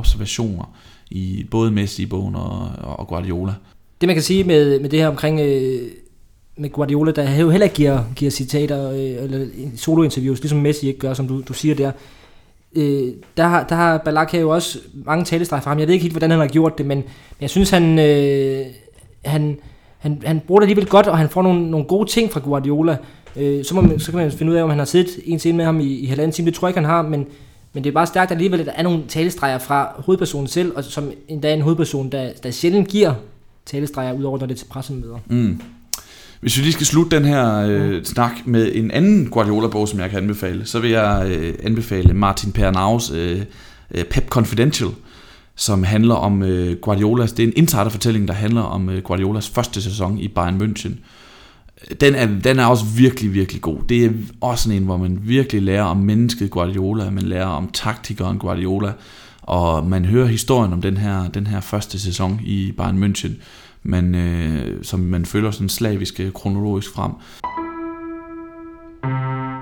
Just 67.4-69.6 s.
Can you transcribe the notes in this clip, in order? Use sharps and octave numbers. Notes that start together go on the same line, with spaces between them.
B5
E4
C3